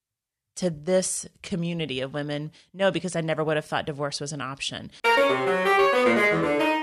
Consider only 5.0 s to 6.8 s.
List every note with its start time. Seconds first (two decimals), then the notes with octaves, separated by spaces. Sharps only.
5.04 A#4
5.17 C#4
5.28 C3
5.46 F#3
5.65 G4
5.78 C#5
5.93 B3
6.05 A#2
6.16 G#3
6.30 E2
6.43 D3
6.59 D#4